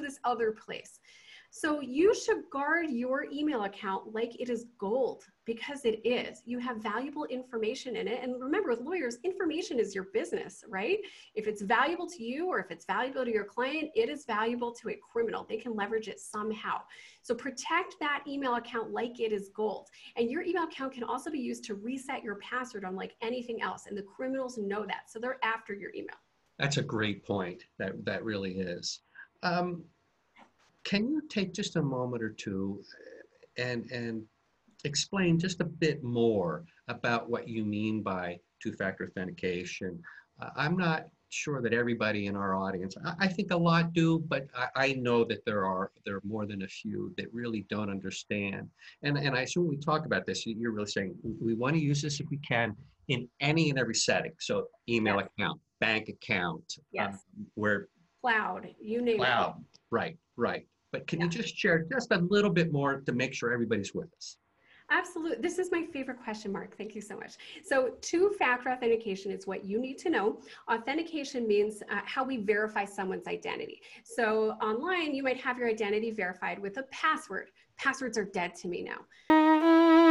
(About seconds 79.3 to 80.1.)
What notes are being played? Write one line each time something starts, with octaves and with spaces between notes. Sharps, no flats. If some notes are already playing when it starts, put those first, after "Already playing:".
Already playing: D#4
E4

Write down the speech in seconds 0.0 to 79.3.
this other place. So you should guard your email account like it is gold because it is. You have valuable information in it. And remember, with lawyers, information is your business, right? If it's valuable to you or if it's valuable to your client, it is valuable to a criminal. They can leverage it somehow. So protect that email account like it is gold. And your email account can also be used to reset your password on like anything else. And the criminals know that. So they're after your email. That's a great point. That that really is. Um, can you take just a moment or two and and explain just a bit more about what you mean by two-factor authentication? Uh, I'm not sure that everybody in our audience, I, I think a lot do, but I, I, know that there are there are more than a few that really don't understand. And and I assume we talk about this. You're really saying we want to use this if we can in any and every setting. So email yes. account, bank account, yes. Um, where cloud, you name cloud. it. Right, right. But can yeah. you just share just a little bit more to make sure everybody's with us? Absolutely. This is my favorite question, Mark. Thank you so much. So, two factor authentication is what you need to know. Authentication means uh, how we verify someone's identity. So, online, you might have your identity verified with a password. Passwords are dead to me now.